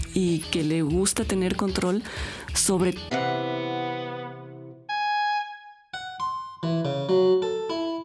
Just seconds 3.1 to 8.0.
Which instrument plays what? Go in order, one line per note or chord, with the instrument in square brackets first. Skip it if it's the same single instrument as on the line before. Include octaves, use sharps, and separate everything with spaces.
[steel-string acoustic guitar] C3 E3 F#5 [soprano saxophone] B3
[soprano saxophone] G#5
[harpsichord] F#5
C6
E3
C#3
F#3
A4
E4